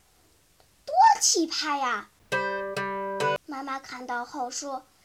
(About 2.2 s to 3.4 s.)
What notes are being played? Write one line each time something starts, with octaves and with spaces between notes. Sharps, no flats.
G3 C5
G3
D3 B4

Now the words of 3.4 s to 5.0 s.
妈妈看到后说